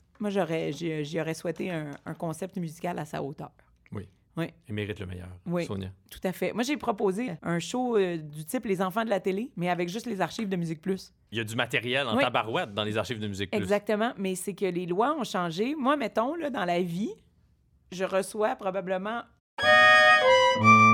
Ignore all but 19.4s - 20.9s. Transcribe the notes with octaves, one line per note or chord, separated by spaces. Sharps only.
D#5 F#5 G#6
C5 B5
A2 D6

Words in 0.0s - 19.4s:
Moi, j'aurais, j'y j'y aurais souhaité un, un concept musical à sa hauteur. Oui. Oui. Il mérite le meilleur, Oui. Sonia. Tout à fait. Moi, j'ai proposé un show euh, du type Les enfants de la télé, mais avec juste les archives de Musique Plus. Il y a du matériel en Oui. tabarouette dans les archives de Musique Plus. Exactement. Mais c'est que les lois ont changé. Moi, mettons, là, dans la vie, je reçois probablement